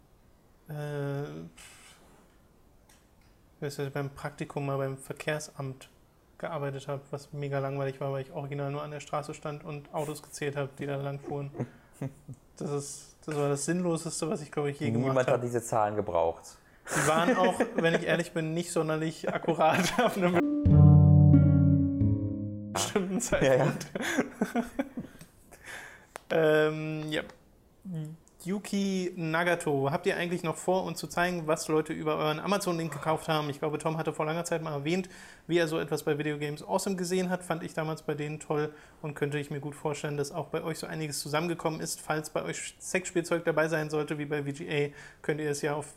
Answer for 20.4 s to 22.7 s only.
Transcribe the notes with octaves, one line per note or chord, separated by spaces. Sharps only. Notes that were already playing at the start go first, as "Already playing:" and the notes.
Already playing: D4
F#2
D3
C#4
G#2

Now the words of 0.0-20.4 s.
Äh, ich weiß, dass ich beim Praktikum mal beim Verkehrsamt gearbeitet habe, was mega langweilig war, weil ich original nur an der Straße stand und Autos gezählt habe, die da lang fuhren. Das, ist, das war das Sinnloseste, was ich, glaube ich, je gemacht Niemand hat habe. diese Zahlen gebraucht. Sie waren auch, wenn ich ehrlich bin, nicht sonderlich akkurat auf einem Ja.